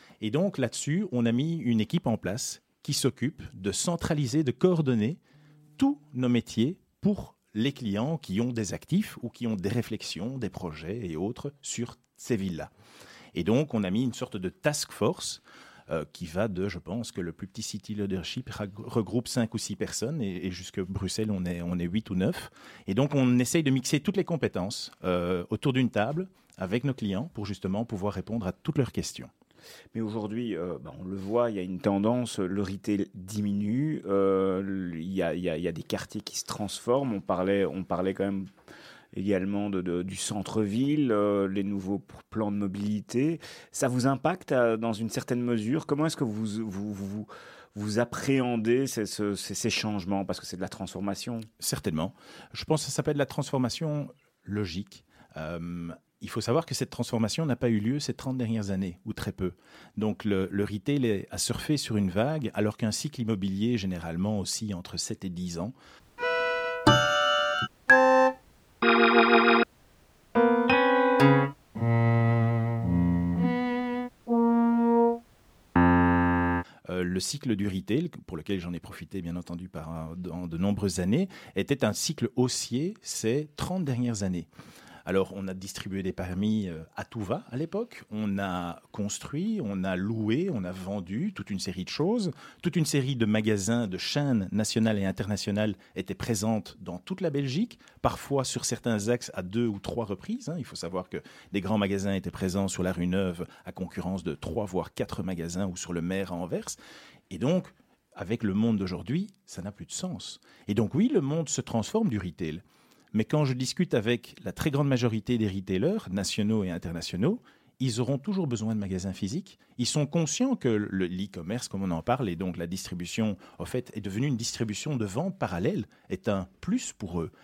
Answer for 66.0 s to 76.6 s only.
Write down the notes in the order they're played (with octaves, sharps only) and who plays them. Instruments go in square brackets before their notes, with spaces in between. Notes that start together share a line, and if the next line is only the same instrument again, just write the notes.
[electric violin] B4 E5
[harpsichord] D4 [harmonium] D5 [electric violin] F#5 F6 [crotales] E6 G6 F#7
[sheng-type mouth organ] C4 A5 [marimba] G#6
[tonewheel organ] A#3 F4 G4 A#4 G#5 D#6
[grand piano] A#3 B3
[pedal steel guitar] C4 C#4 [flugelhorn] B4 [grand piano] D#7
[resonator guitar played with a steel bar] C#3
[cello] A#2
F2
B3
[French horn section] A#3
[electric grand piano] F2